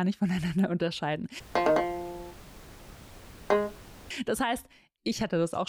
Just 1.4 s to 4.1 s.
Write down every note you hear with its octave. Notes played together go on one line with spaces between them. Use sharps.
F3
D#3
F3
G#3